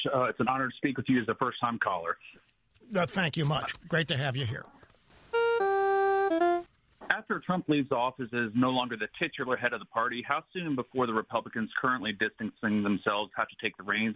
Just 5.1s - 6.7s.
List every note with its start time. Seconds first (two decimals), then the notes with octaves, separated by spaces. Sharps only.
5.34 A#4
5.60 G4
6.30 E4
6.40 F4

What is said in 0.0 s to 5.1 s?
Uh, it's an honor to speak with you as a first time caller. Uh, thank you much. Great to have you here